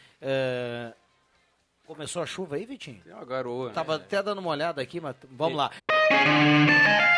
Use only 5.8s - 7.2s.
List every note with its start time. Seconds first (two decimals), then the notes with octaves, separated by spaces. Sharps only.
5.90 D#5
6.11 C#4 G#4
6.26 D3
6.68 C2 A5
6.86 D#5 G#5
7.00 F5